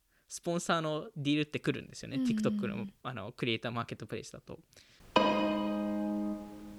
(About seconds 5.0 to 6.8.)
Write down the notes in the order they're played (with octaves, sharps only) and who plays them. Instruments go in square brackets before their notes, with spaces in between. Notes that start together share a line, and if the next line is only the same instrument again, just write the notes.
[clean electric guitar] G#3 D#4 C5 D#5 B5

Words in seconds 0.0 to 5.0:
スポンサーのディールってくるんですよね、うんうん、TikTok のあのクリエイターマーケットプレイスだと。